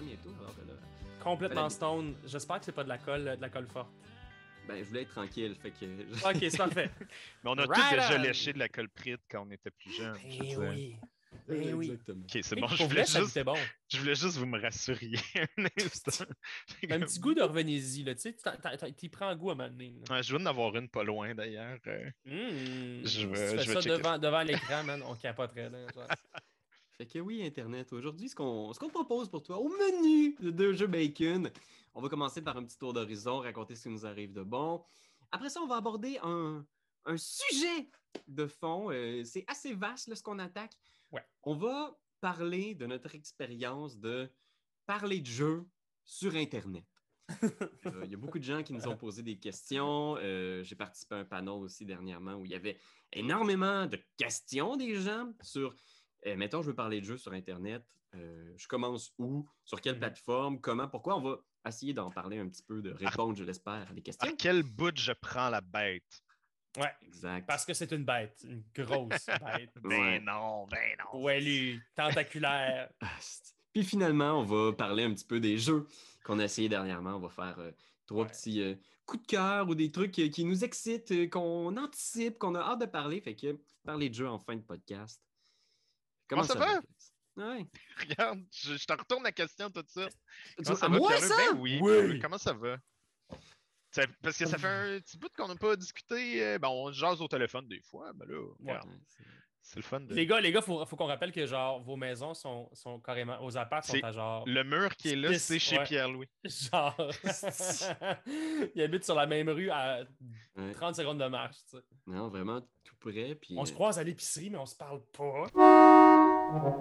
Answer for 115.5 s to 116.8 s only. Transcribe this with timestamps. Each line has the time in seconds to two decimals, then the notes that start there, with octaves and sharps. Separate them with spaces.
115.57 D#4 F#4
116.50 D#3
116.61 C#3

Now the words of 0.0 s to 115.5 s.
bientôt. Alors a- Complètement stone. J'espère que c'est pas de la colle, de la colle forte. Ben, je voulais être tranquille, fait que. Ok, c'est parfait. Mais on a Right tous déjà léché de la colprite quand on était plus jeunes. je Eh veux oui. Eh oui. Exactement. Ok, c'est bon. Je voulais, vrai, juste, bon. je voulais juste vous me rassuriez un instant. Un petit goût de revenez-y, là. Tu sais, t'y prends goût à là. Ouais, je viens d'en avoir une pas loin d'ailleurs. euh. Mmh. Je Si vais- tu fais je vais ça devant, devant l'écran, man, on capoterait. Là, genre. Fait que oui, Internet. Aujourd'hui, ce qu'on propose pour toi au menu de deux jeux bacon, on va commencer par un petit tour d'horizon, raconter ce qui nous arrive de bon. Après ça, on va aborder un, un sujet de fond. Euh, c'est assez vaste là, ce qu'on attaque. Ouais. On va parler de notre expérience de parler de jeux sur Internet. Euh, Il y a beaucoup de gens qui nous ont posé des questions. Euh, J'ai participé à un panel aussi dernièrement où il y avait énormément de questions des gens sur, euh, mettons, je veux parler de jeux sur Internet. Euh, je commence où? Sur quelle Mhm. plateforme? Comment? Pourquoi? On va essayer d'en parler un petit peu, de répondre, je l'espère, à des questions. Par quel bout je prends la bête? Ouais, Exact. parce que c'est une bête. Une grosse bête. Ben Ouais. non, ben non. Poilue, tentaculaire. Ah, Puis finalement, on va parler un petit peu des jeux qu'on a essayé dernièrement. On va faire euh, trois Ouais. petits euh, coups de cœur ou des trucs euh, qui nous excitent, euh, qu'on anticipe, qu'on a hâte de parler. Fait que parler de jeux en fin de podcast. Comment ça va? Ouais. Regarde, je, je te retourne la question tout de suite. Comment à moi, Pierre-Luc? ça? Ben oui. Comment ça va? Ça- parce que ça fait un petit bout qu'on n'a pas discuté. Ben, on jase au téléphone des fois. Ben là, regarde, Ouais, c'est- le fun. De... Les gars, les gars, faut, faut qu'on rappelle que genre vos maisons sont, sont carrément aux apparts sont à genre Le mur qui est là, c'est chez ouais. Pierre-Louis. genre ils habitent sur la même rue à ouais. 30 secondes de marche, tu sais. Non, vraiment tout près. Puis, On se euh, croise à l'épicerie mais on se parle pas,